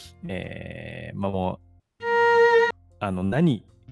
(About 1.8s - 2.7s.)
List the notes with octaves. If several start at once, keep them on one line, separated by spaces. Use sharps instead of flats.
A#4